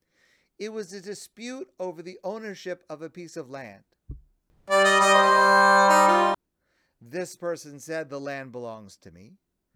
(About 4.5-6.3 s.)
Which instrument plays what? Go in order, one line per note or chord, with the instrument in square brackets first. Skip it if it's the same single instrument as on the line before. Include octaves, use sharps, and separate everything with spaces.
[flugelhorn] G3 [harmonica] D5
[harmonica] D#5
[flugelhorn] G3 [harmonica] D#5
[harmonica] C5
[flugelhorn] G3
[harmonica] D#4
F4